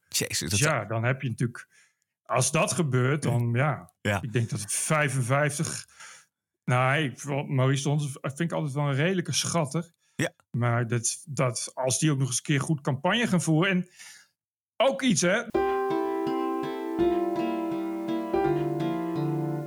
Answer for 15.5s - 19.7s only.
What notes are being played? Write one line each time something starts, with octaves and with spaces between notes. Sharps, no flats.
C4 G4
E4 A4
C4
E4 A4
G3 F4
A#3 E4
G3
A#3 E4
G4
D3 F4
F3 A#3 E4
D3